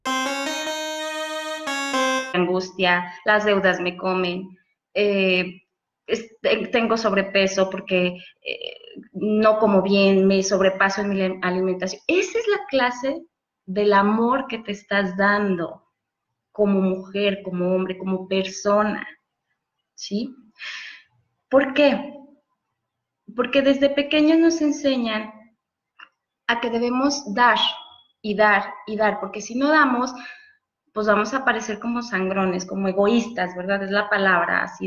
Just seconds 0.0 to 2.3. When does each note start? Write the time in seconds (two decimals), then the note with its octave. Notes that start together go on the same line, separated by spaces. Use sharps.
0.06 C4 C5
0.26 C#4 C#5
0.46 D#4 D#5
0.66 D#4 D#5
1.67 C#4 C#5
1.93 C4 C5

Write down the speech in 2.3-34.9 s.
angustia, las deudas me comen, eh, tengo sobrepeso porque eh, no como bien, me sobrepaso en mi alimentación. Esa es la clase del amor que te estás dando como mujer, como hombre, como persona. ¿Sí? ¿Por qué? Porque desde pequeños nos enseñan a que debemos dar y dar y dar, porque si no damos, pues vamos a parecer como sangrones, como egoístas, ¿verdad? Es la palabra así